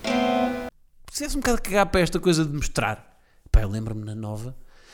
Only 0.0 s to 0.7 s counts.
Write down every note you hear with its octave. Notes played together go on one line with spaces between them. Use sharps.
A2 B3 C4